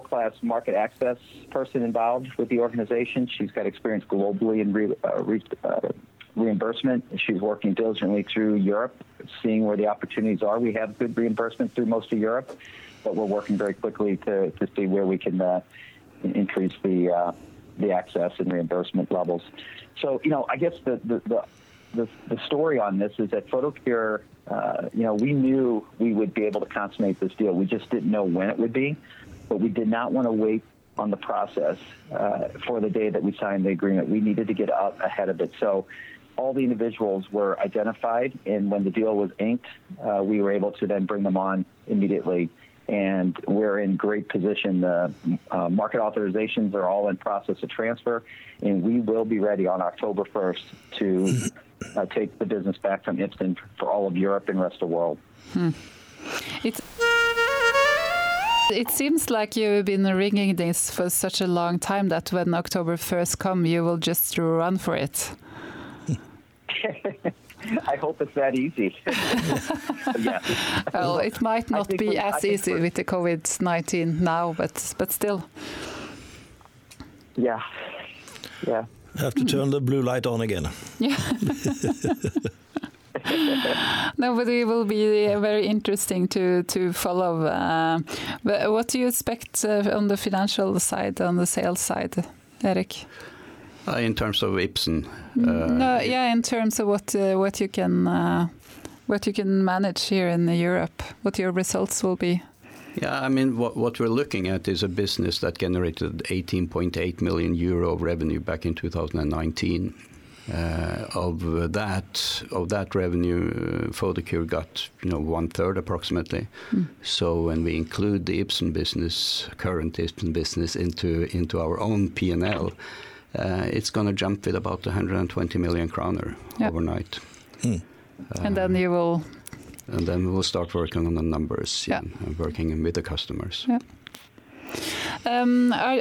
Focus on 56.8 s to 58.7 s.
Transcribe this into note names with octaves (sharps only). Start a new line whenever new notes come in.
A#4
A#4
C#5
A#4
C#5
D5
E5
F5
A#5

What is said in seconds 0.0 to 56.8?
class market access person involved with the organization. She's got experience globally in re, uh, re, uh, reimbursement. She's working diligently through Europe, seeing where the opportunities are. We have good reimbursement through most of Europe, but we're working very quickly to, to see where we can uh, increase the uh, the access and reimbursement levels. So, you know, I guess the the, the the, the story on this is that Photocure, uh, you know, we knew we would be able to consummate this deal. We just didn't know when it would be but we did not want to wait on the process uh, for the day that we signed the agreement. We needed to get up ahead of it. So all the individuals were identified, and when the deal was inked, uh, we were able to then bring them on immediately. And we're in great position. The uh, market authorizations are all in process of transfer, and we will be ready on October 1st to uh, take the business back from Ipsen for all of Europe and rest of the world. Hmm. It,